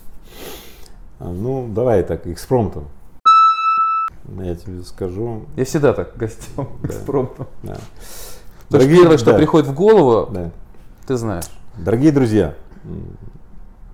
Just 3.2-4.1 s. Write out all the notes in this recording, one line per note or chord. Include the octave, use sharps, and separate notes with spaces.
E6